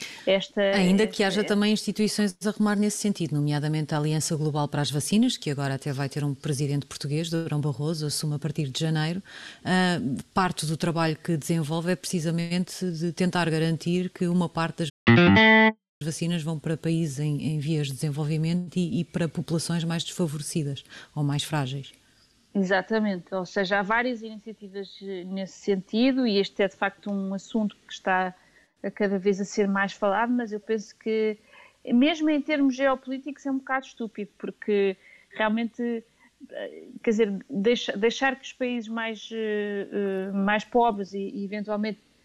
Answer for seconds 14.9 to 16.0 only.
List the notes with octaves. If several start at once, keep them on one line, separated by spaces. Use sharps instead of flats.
A#2
F3
G2
A3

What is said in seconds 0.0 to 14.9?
esta ainda esta, que haja é... também instituições a remar nesse sentido, nomeadamente a Aliança Global para as Vacinas, que agora até vai ter um presidente português, Durão Barroso, assume a partir de janeiro. Uh, parte do trabalho que desenvolve é precisamente de tentar garantir que uma parte das